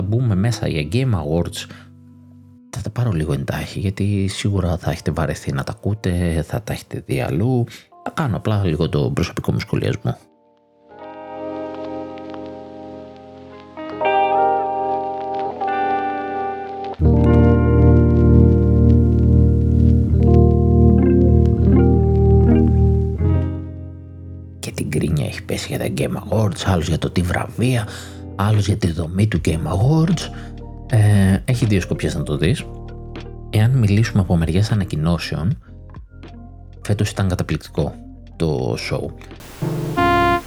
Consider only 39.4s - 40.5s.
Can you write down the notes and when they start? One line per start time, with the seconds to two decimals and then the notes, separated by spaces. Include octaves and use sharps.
39.62 C3 D#3 F3
39.97 B1 G2 C#4 F4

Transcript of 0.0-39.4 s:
μπούμε μέσα για Game Awards. Θα τα πάρω λίγο εντάχει, γιατί σίγουρα θα έχετε βαρεθεί να τα ακούτε, θα τα έχετε δει αλλού. Θα κάνω απλά λίγο το προσωπικό μου σχολιασμό. Για τα Game Awards, άλλος για το τι βραβεία, άλλος για τη δομή του Game Awards. Ε, έχει δύο σκοπιές να το δεις. Εάν μιλήσουμε από μεριές ανακοινώσεων, φέτος ήταν καταπληκτικό το show.